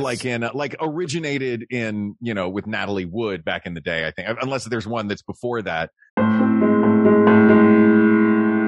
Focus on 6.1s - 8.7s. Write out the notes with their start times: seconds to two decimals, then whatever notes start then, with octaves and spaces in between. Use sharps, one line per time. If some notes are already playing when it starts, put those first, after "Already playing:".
6.17 A2 C5
6.39 C4
6.61 G#3
6.83 A2
7.05 G#3
7.27 A2
7.49 G#3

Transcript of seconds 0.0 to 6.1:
like in, uh, like originated in, you know, with Natalie Wood back in the day, I think, unless there's one that's before that.